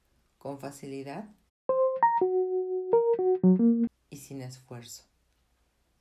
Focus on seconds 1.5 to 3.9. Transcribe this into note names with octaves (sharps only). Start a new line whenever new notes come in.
C5
A#5
F#4
A#4
F#4
F#3
A#3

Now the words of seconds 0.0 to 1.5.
con facilidad